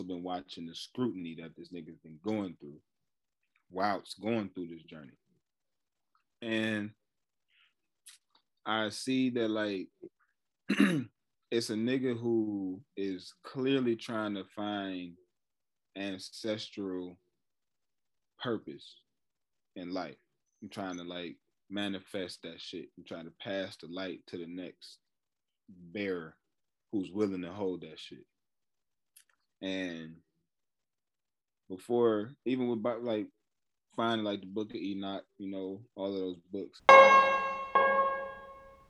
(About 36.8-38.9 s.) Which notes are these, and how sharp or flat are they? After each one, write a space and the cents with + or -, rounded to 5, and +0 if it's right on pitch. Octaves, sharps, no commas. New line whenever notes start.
C#5 -45
C#5 -35